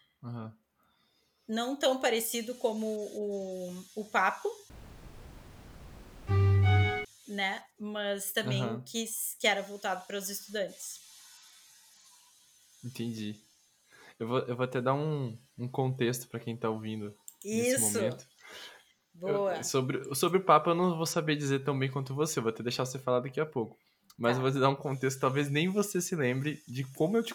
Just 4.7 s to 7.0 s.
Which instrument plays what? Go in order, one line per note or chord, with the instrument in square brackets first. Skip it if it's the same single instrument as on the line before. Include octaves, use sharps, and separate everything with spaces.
[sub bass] G2 [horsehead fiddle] G4
[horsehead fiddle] G#4 F#5